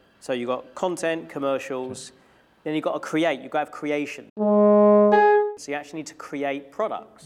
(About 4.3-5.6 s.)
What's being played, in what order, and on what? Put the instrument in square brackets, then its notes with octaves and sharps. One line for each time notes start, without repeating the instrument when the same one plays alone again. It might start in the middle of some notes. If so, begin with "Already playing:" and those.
[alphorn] G#3
[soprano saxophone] G#4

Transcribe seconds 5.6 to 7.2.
So you actually need to create products.